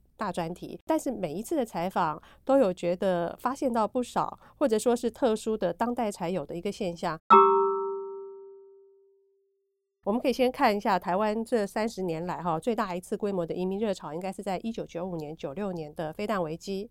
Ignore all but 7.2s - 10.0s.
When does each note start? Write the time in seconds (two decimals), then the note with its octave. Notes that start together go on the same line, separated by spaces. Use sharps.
7.30 G4 A#5 D6 E6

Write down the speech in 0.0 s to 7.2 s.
大专题，但是每一次的采访都有觉得发现到不少，或者说是特殊的当代才有的一个现象。